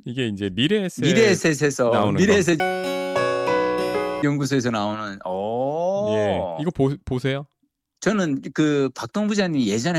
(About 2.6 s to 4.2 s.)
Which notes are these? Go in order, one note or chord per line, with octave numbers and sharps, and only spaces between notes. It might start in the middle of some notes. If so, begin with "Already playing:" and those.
Already playing: F#3 F#5
C#4
B2 C#5
B1 B4
F#3
G#4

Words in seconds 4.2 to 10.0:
연구소에서 나오는 오예 이거 보, 보세요. 저는 그 박동 부장님이 예전에